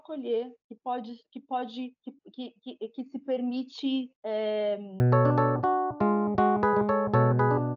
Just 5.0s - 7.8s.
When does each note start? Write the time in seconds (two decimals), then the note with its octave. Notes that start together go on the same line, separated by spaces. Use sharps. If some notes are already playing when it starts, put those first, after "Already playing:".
Already playing: B2
5.12 A4 C#5
5.25 D4
5.38 A4 C#5
5.63 D4 F#4
6.00 G#3 F4
6.38 G#3 F#4
6.63 G#4 B4
6.76 G#3
6.89 A4 C#5
7.14 B2 A4 C#5
7.39 G#4 B4
7.51 D4